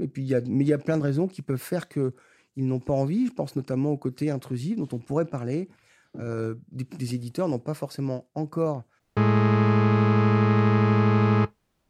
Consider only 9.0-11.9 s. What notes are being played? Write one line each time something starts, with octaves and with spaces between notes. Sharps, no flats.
A2 G#3